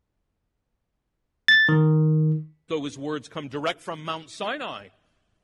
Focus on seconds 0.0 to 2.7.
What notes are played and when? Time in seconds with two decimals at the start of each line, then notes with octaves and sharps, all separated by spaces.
1.48 A6
1.69 D#3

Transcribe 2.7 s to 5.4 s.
though his words come direct from Mount Sinai.